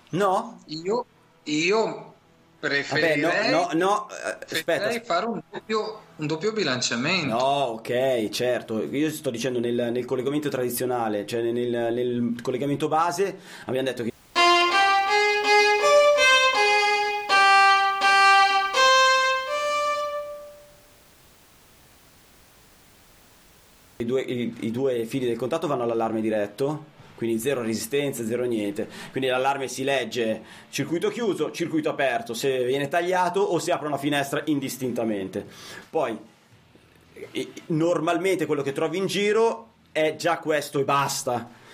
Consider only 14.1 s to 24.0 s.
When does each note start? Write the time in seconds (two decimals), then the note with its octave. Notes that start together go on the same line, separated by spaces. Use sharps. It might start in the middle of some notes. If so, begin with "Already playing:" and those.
14.35 F4
14.72 G4
15.08 G#4
15.45 G#4
15.82 D5
16.18 C5
16.55 G#4
17.29 G4
18.01 G4
18.74 C5
19.48 D5